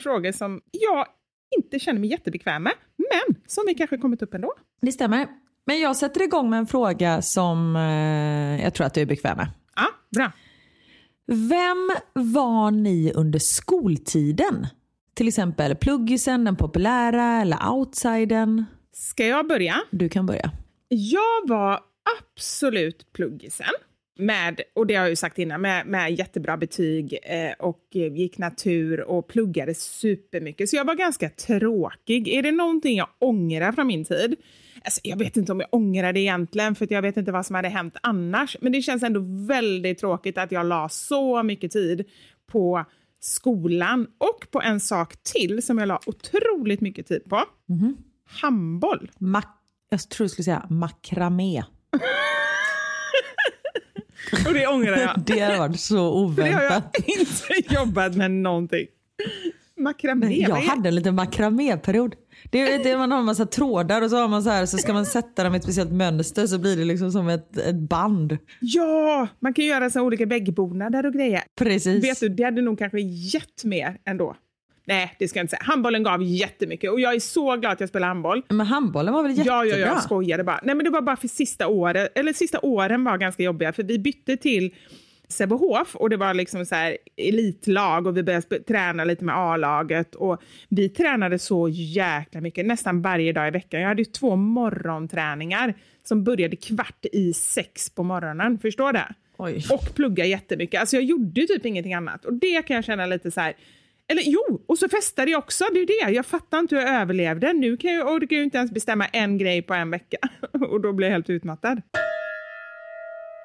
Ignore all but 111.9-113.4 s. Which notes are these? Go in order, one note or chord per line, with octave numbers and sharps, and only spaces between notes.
D#5 E5 F6 G#6 A6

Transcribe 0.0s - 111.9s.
frågor som jag inte känner mig jättebekväm med, men som vi kanske kommit upp ändå. Det stämmer. Men jag sätter igång med en fråga som eh, jag tror att du är bekväm med. Ja, bra. Vem var ni under skoltiden? Till exempel pluggisen, den populära eller outsidern? Ska jag börja? Du kan börja. Jag var absolut pluggisen. Med, och det har jag ju sagt innan, med, med jättebra betyg eh, och gick natur och pluggade supermycket. Så jag var ganska tråkig. Är det någonting jag ångrar från min tid? Alltså, jag vet inte om jag ångrar det egentligen, för jag vet inte vad som hade hänt annars. Men det känns ändå väldigt tråkigt att jag la så mycket tid på skolan och på en sak till som jag la otroligt mycket tid på. Mhm. Handboll. Ma- jag tror du skulle säga makramé. Och det ångrar jag. Det har varit så För det har jag oväntat. inte jobbat med någonting. Makramé, Jag hade en liten makraméperiod. Det är, det man har en massa trådar och så har man så här så ska man sätta dem i ett speciellt mönster så blir det liksom som ett, ett band. Ja, man kan göra så olika väggbonader och grejer. Precis. Vet du, det hade nog kanske gett mer ändå. Nej, det ska jag inte säga. Handbollen gav jättemycket och jag är så glad att jag spelar handboll. Men handbollen var väl jättebra? Ja, ja, jag skojade bara. Nej, men det var bara för sista året, eller sista åren var ganska jobbiga, för vi bytte till Sävehof och det var liksom så här elitlag och vi började träna lite med A-laget och vi tränade så jäkla mycket, nästan varje dag i veckan. Jag hade ju två morgonträningar som började kvart i sex på morgonen, förstår du? Oj. Och plugga jättemycket. Alltså jag gjorde typ ingenting annat och det kan jag känna lite så här eller jo, och så festade jag också. Det är det. Jag fattar inte hur jag överlevde. Nu kan jag, orkar jag inte ens bestämma en grej på en vecka. Och då blir jag helt utmattad.